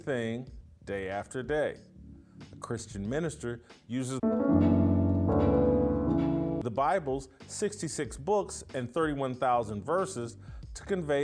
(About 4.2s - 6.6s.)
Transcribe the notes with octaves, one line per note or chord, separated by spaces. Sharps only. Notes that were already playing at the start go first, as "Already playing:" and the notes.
A3
B3
C#4
F#1 F#2 E3 D4
D2 C#3 E3 C#4
B3
B3
C#3 E3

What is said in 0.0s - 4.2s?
thing day after day. A Christian minister uses